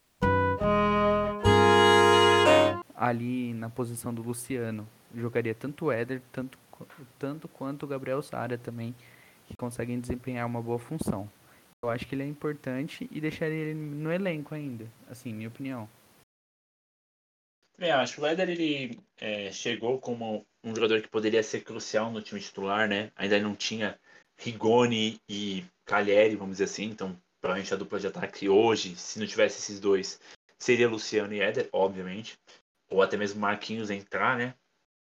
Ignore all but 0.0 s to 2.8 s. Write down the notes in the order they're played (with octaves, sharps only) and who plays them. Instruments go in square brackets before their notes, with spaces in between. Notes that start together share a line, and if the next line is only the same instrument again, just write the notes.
[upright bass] F#2 D#3 [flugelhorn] B4
[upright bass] E1 E2 [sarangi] G#3 [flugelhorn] D#5
[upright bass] G2 C4 [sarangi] F4 [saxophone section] G#4 [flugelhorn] A#4
[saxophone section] C#3 F#3 D#4